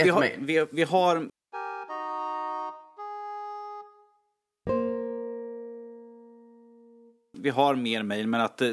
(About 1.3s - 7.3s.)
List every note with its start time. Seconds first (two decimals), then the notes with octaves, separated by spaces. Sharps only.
1.53 G4 A#4 G#5
1.89 D#4 F#4 D#5 A#5
2.98 G#4
4.67 A#3 C5